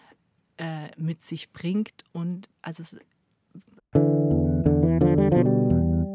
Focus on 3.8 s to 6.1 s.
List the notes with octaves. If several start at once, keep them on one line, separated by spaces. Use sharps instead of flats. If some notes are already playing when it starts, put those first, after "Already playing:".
D3 E3
E2
E2 D3
E3
D3 F3
G3
B2 F3
G3
E2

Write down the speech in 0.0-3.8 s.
äh, mit sich bringt. Und also